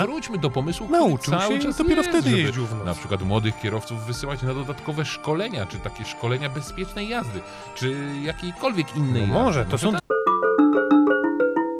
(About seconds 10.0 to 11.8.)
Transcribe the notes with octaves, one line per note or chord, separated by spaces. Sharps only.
A4 C5
F4 D6
A4 C5
D4 E6
G#4 C5 E6
D4 E6
G#4 C5
E4
B4
E4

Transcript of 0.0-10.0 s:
wróćmy do pomysłu, nauczył cały się i dopiero jest, wtedy jeździł w. Na przykład młodych kierowców wysyłać na dodatkowe szkolenia, czy takie szkolenia bezpiecznej jazdy, czy jakiejkolwiek innej No. Może, to są tak.